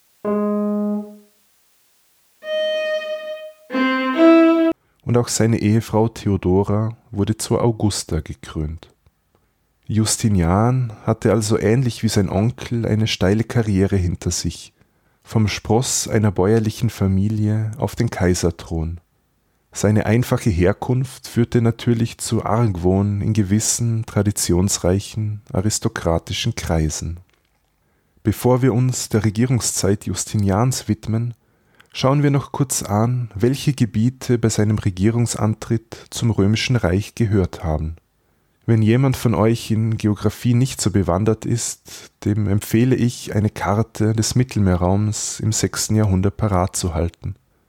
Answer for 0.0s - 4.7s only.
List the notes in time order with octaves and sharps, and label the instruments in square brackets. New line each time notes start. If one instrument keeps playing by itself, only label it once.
[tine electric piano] G#3
[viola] D#5
C4
E4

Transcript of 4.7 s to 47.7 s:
und auch seine Ehefrau Theodora wurde zur Augusta gekrönt. Justinian hatte also ähnlich wie sein Onkel eine steile Karriere hinter sich, vom Spross einer bäuerlichen Familie auf den Kaiserthron. Seine einfache Herkunft führte natürlich zu Argwohn in gewissen traditionsreichen aristokratischen Kreisen. Bevor wir uns der Regierungszeit Justinians widmen, schauen wir noch kurz an, welche Gebiete bei seinem Regierungsantritt zum römischen Reich gehört haben. Wenn jemand von euch in Geographie nicht so bewandert ist, dem empfehle ich, eine Karte des Mittelmeerraums im 6. Jahrhundert parat zu halten.